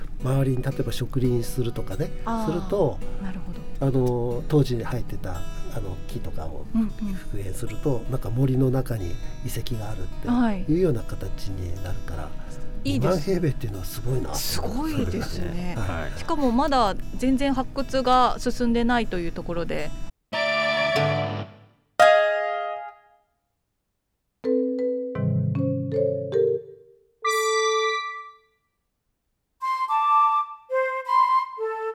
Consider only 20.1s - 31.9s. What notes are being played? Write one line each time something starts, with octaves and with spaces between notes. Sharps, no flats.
D2 D5 E5 A#5 D7
G#2 D3 B3
G#4 D#5 F5
C4 A4 B4
B4
G#2 C3 D#3 E3 G3
C#4 C5
A4 C5 C#5
G4 A4 A#4
A4 D6 B6
C6
A5 D6
C5
B5 C6
A4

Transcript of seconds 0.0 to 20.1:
周りに例えば植林するとかねするとなるほど。あの当時に入ってたあの木とかを復元すると、うんうん、なんか森の中に遺跡があるってい。うような形になるから。いい2万平米っていうのはすごいなすごいですね、 はい、しかもまだ全然発掘が進んでないというところで